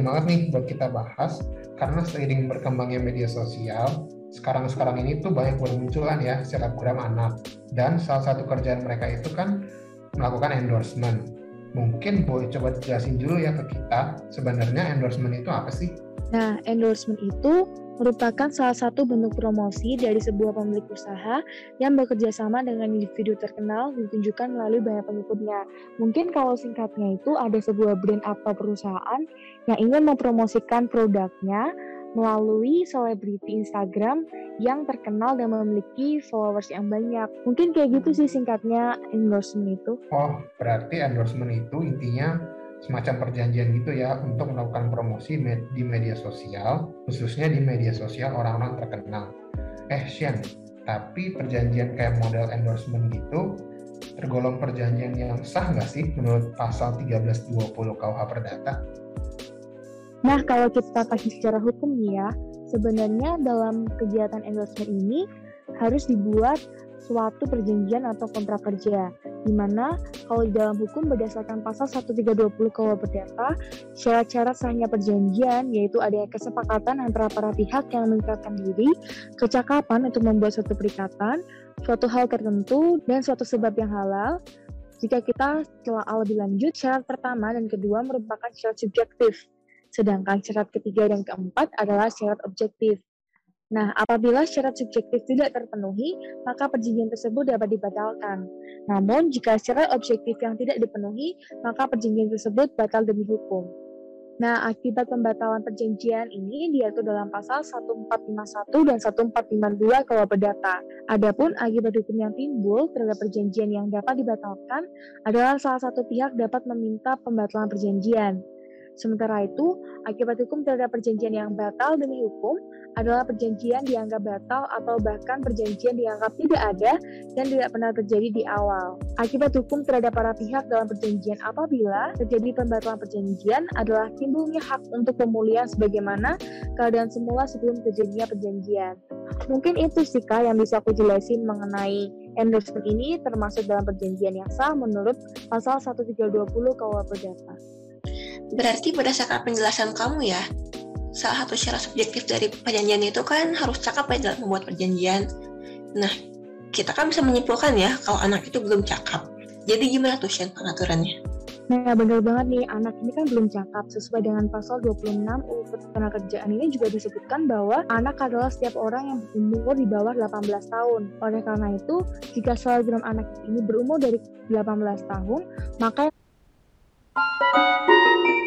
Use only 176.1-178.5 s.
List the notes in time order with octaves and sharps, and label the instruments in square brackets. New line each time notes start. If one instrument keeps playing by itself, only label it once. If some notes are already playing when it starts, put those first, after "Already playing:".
[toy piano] A5 C6 [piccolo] F6
[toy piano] C#5 [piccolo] B5
[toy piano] D4 C#5 D#6 [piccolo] F#5
[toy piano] F4 F#4 G#4 [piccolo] A#5
[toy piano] A#4
[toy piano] E4 A#5 [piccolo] D7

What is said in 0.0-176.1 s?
banget nih buat kita bahas, karena seiring berkembangnya media sosial, sekarang-sekarang ini tuh banyak bermunculan ya selebgram anak. Dan salah satu kerjaan mereka itu kan melakukan endorsement. Mungkin boleh coba jelasin dulu ya ke kita, sebenarnya endorsement itu apa sih? Nah, endorsement itu merupakan salah satu bentuk promosi dari sebuah pemilik usaha yang bekerja sama dengan individu terkenal ditunjukkan melalui banyak pengikutnya. Mungkin kalau singkatnya itu ada sebuah brand atau perusahaan yang ingin mempromosikan produknya melalui selebriti Instagram yang terkenal dan memiliki followers yang banyak. Mungkin kayak gitu sih singkatnya endorsement itu. Oh, berarti endorsement itu intinya semacam perjanjian gitu ya untuk melakukan promosi di media sosial, khususnya di media sosial orang-orang terkenal. Eh, Shen, tapi perjanjian kayak model endorsement gitu tergolong perjanjian yang sah nggak sih menurut pasal 1320 KUH Perdata? Nah, kalau kita kaji secara hukum ya, sebenarnya dalam kegiatan endorsement ini harus dibuat suatu perjanjian atau kontrak kerja di mana kalau di dalam hukum berdasarkan pasal 1320 KUH Perdata, syarat-syarat sahnya perjanjian yaitu adanya kesepakatan antara para pihak yang mengikatkan diri, kecakapan untuk membuat suatu perikatan, suatu hal tertentu, dan suatu sebab yang halal. Jika kita telah lebih lanjut, syarat pertama dan kedua merupakan syarat subjektif, sedangkan syarat ketiga dan keempat adalah syarat objektif. Nah, apabila syarat subjektif tidak terpenuhi, maka perjanjian tersebut dapat dibatalkan. Namun, jika syarat objektif yang tidak dipenuhi, maka perjanjian tersebut batal demi hukum. Nah, akibat pembatalan perjanjian ini diatur dalam pasal 1451 dan 1452 KUH Perdata. Adapun akibat hukum yang timbul terhadap perjanjian yang dapat dibatalkan adalah salah satu pihak dapat meminta pembatalan perjanjian. Sementara itu, akibat hukum terhadap perjanjian yang batal demi hukum adalah perjanjian dianggap batal atau bahkan perjanjian dianggap tidak ada dan tidak pernah terjadi di awal. Akibat hukum terhadap para pihak dalam perjanjian apabila terjadi pembatalan perjanjian adalah timbulnya hak untuk pemulihan sebagaimana keadaan semula sebelum terjadinya perjanjian. Mungkin itu sih Kak yang bisa aku jelasin mengenai endorsement ini termasuk dalam perjanjian yang sah menurut pasal 1320 KUH Perdata. Berarti berdasarkan penjelasan kamu ya, salah satu syarat subjektif dari perjanjian itu kan harus cakap ya dalam membuat perjanjian. Nah, kita kan bisa menyimpulkan ya kalau anak itu belum cakap. Jadi gimana tuh Shen pengaturannya? Nah, benar banget nih, anak ini kan belum cakap. Sesuai dengan pasal 26 UU Ketenagakerjaan ini juga disebutkan bahwa anak adalah setiap orang yang berumur di bawah 18 tahun. Oleh karena itu, jika selebgram anak ini berumur dari 18 tahun, maka